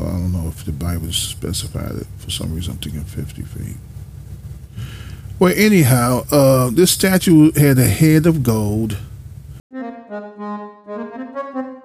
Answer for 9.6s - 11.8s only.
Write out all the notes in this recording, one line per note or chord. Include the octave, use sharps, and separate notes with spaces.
C4
A#3
G#3
G#3
G#3
A#3
A#3
C4
C#4
C4